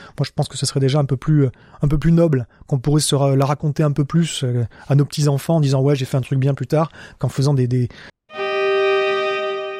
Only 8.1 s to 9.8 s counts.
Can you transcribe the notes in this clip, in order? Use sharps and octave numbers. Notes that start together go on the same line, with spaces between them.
G4 D#5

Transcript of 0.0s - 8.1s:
Moi, je pense que ce serait déjà un peu plus, euh, un peu plus noble, qu'on pourrait se la raconter un peu plus euh, à nos petits enfants en disant ouais, j'ai fait un truc bien plus tard, qu'en faisant des, des,